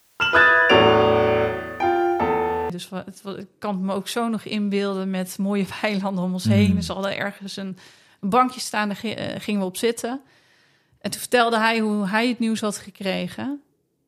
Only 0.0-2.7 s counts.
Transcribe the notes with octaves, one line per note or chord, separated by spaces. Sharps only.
F6 E7 F#7
B4 E5 D#6 F#6 G#6 A6
E2 A2 F#3 D4 D7 F7
F4 G5
E2 A4